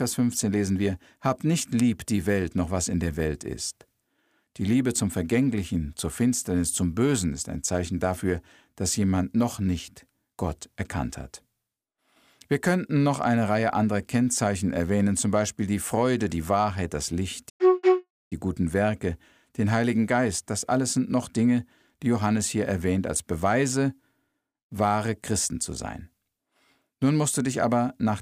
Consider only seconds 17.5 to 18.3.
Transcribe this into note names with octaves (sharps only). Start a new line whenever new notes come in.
F#4
F#4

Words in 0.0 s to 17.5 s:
Vers 15 lesen wir, Habt nicht lieb die Welt, noch was in der Welt ist. Die Liebe zum Vergänglichen, zur Finsternis, zum Bösen ist ein Zeichen dafür, dass jemand noch nicht Gott erkannt hat. Wir könnten noch eine Reihe anderer Kennzeichen erwähnen, zum Beispiel die Freude, die Wahrheit, das Licht,